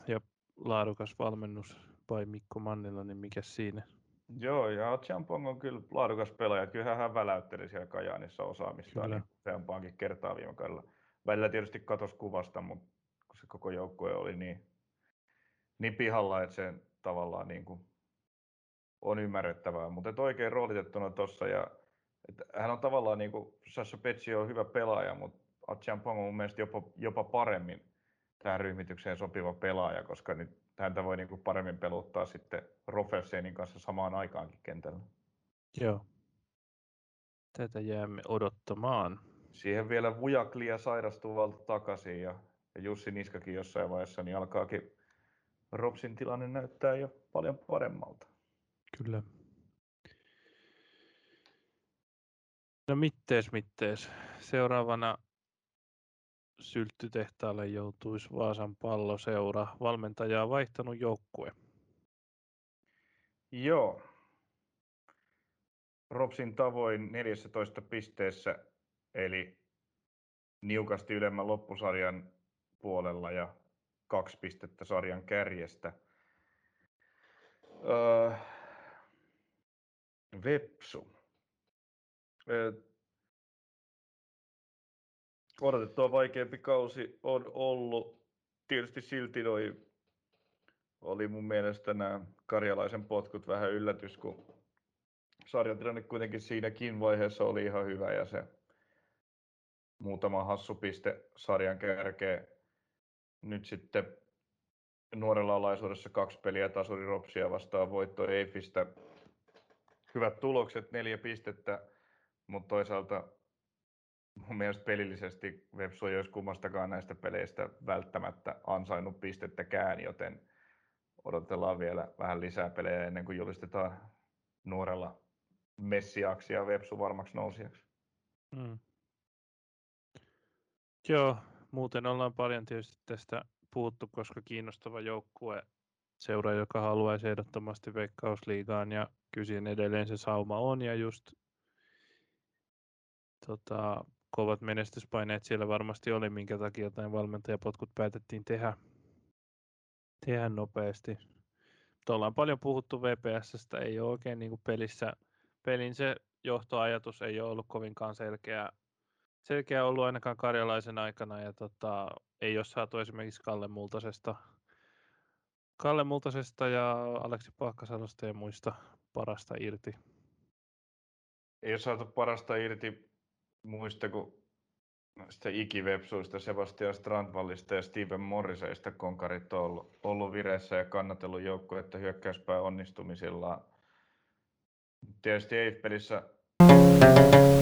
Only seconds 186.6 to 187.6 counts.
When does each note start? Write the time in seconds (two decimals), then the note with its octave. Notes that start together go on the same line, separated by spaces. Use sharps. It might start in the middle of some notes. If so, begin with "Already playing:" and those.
Already playing: F3
186.69 C#3
187.01 C3
187.16 C#3
187.33 C#3